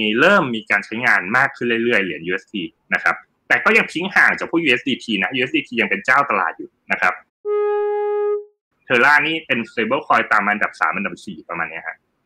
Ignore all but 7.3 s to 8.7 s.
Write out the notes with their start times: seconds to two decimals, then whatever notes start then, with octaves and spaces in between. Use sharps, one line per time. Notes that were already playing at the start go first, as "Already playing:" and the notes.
7.45 G#4